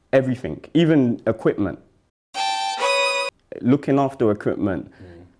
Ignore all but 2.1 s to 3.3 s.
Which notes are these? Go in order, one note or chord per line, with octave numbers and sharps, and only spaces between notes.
G5 A5
B4 C#5 D#6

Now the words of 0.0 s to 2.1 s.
everything, even equipment,